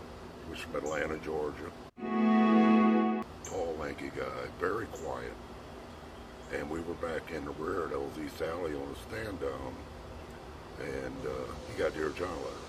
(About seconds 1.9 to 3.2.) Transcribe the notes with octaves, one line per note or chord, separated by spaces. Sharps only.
A3 B3 E4 F#4 G#4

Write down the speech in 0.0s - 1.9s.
He was from Atlanta, Georgia.